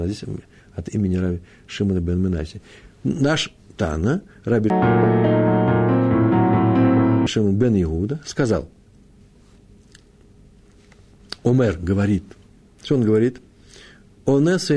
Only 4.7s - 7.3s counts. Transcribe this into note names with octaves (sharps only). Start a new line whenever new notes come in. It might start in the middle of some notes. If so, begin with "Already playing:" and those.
Already playing: F#3 A3 D#4
A#2
A3
D#4
F#3
A#2
C4
A2
F#3
A2
C4
A2